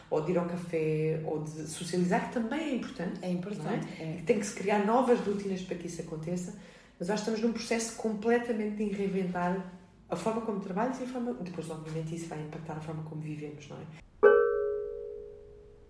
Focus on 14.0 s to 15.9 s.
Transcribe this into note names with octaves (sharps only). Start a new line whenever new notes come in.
G#4 A#4 C#5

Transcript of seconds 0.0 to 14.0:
ou de ir ao café ou de socializar, que também é importante. É importante. É? É. Tem que se criar novas rotinas para que isso aconteça, mas nós estamos num processo completamente de reinventar a forma como trabalhas e a forma. Depois, obviamente, isso vai impactar a forma como vivemos, não é?